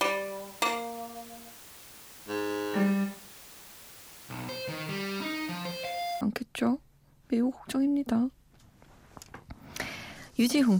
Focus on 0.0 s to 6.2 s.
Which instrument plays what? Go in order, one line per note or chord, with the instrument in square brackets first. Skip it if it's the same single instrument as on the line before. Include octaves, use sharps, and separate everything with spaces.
[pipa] G3
A#3
[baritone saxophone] G#2
[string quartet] G3
[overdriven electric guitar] B1
C5
D#3
G3
D#4
F3
C5
F5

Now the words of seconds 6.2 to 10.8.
않겠죠? 매우 걱정입니다. 유지홍